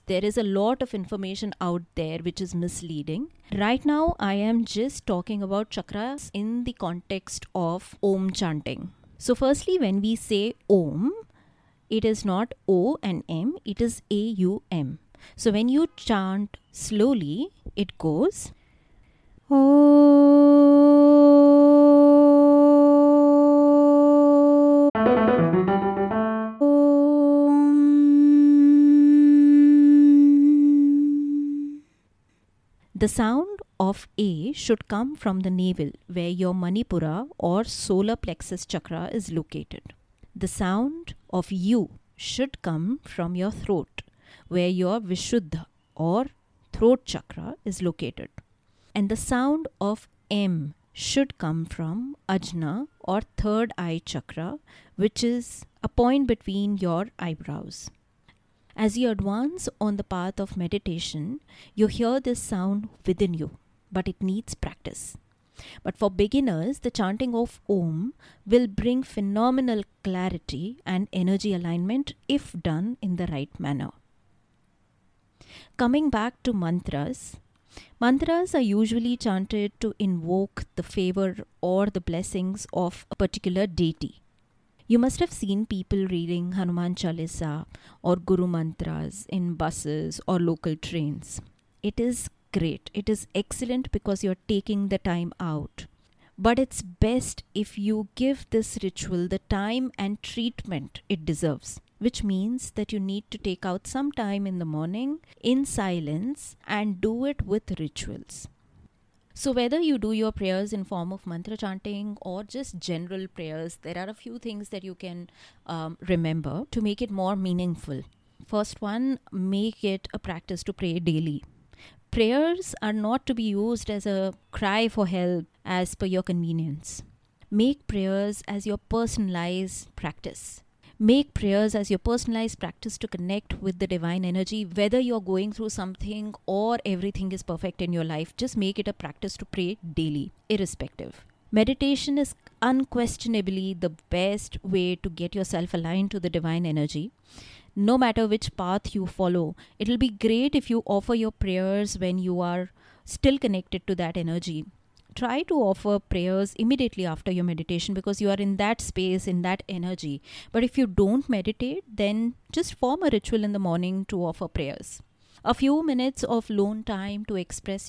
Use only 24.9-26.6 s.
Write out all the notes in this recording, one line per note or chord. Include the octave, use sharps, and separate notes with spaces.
A3
B3
A3
B3
E3
F#3
G3
G3
G3
A3